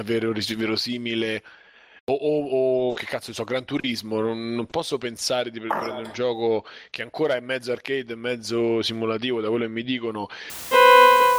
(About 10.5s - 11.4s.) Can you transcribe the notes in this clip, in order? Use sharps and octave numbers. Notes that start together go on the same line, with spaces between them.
B4 C5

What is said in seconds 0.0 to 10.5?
vero, verosimile o, o- o che cazzo so, Gran Turismo, non, non posso pensare di prendere un gioco che ancora è mezzo arcade e mezzo simulativo, da quello che mi dicono,